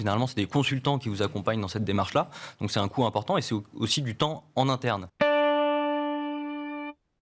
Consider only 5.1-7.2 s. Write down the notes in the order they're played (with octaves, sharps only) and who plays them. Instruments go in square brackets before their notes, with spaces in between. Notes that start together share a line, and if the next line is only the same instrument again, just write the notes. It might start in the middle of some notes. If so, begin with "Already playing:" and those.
[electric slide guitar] D4 D5